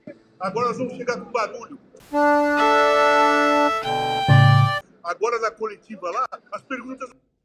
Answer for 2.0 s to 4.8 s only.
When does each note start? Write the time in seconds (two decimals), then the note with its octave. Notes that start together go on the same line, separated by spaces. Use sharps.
2.13 D4
2.57 A4 E5
3.84 B2 D3 G5
4.29 A2 C#3 D5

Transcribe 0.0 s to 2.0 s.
Agora nós vamos chegar com barulho.